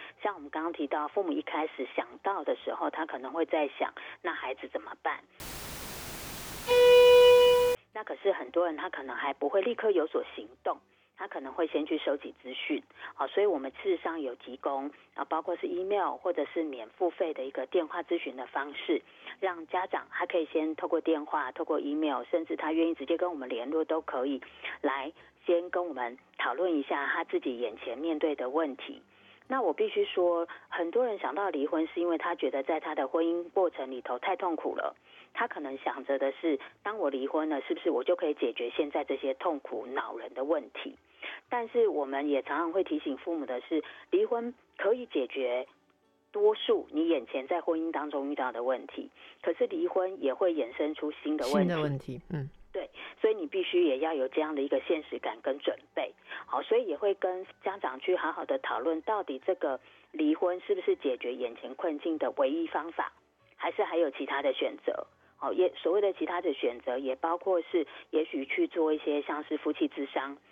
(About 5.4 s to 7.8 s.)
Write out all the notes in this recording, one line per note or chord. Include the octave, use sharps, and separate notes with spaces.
B4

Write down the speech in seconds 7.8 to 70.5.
那可是很多人他可能还不会立刻有所行动，他可能会先去收集资讯。好，所以我们事实上有提供啊，包括是 email 或者是免付费的一个电话咨询的方式，让家长还可以先透过电话、透过 email，甚至他愿意直接跟我们联络都可以 来。先跟我们讨论一下他自己眼前面对的问题。那我必须说，很多人想到离婚，是因为他觉得在他的婚姻过程里头太痛苦了。他可能想着的是，当我离婚了，是不是我就可以解决现在这些痛苦恼人的问题？但是我们也常常会提醒父母的是，离婚可以解决多数你眼前在婚姻当中遇到的问题，可是离婚也会衍生出新的问题。新的问题，嗯。对，所以你必须也要有这样的一个现实感跟准备，好，所以也会跟家长去好好的讨论，到底这个离婚是不是解决眼前困境的唯一方法，还是还有其他的选择？好，也所谓的其他的选择，也包括是也许去做一些像是夫妻之商，